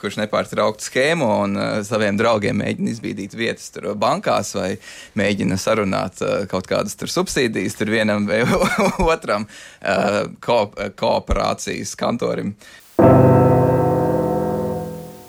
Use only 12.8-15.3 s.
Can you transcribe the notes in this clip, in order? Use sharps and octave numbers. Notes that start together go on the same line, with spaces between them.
E1 G#2 C3 E5